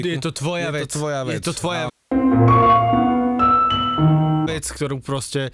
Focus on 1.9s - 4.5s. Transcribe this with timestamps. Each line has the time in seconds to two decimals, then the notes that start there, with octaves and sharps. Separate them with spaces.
2.11 C4
2.31 A#2
2.48 C#6
2.62 F5
2.93 B3
3.39 E6
3.70 F#7
3.98 D#3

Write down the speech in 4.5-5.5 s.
vec, ktorú proste...